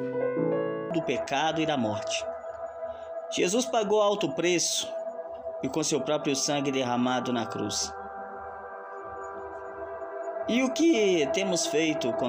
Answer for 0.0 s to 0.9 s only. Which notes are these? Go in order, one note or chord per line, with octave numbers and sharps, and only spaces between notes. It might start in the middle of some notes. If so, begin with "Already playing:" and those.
Already playing: C3 B4
B4
C5
E3 A3 C#4
C#5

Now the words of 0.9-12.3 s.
do pecado e da morte. Jesus pagou alto preço e com seu próprio sangue derramado na cruz. E o que temos feito com